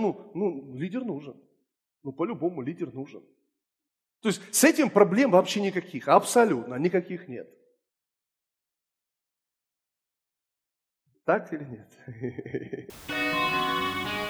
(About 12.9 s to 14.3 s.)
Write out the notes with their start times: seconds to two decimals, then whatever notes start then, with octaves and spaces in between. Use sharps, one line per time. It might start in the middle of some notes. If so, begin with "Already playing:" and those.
13.09 D4 F#4 B4 D#5
13.32 D#2 F3 C6
13.49 B3 C#4 C6
13.78 G2
14.06 G#3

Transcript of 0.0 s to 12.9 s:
ну, ну, лидер нужен. Ну, по-любому лидер нужен. То есть с этим проблем вообще никаких, абсолютно никаких нет. Так или нет?